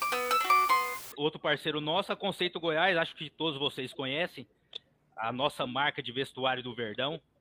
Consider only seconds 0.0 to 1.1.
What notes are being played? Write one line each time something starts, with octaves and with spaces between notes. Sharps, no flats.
D6
B3 E6
E6
D4 F#4
D6
B3 C6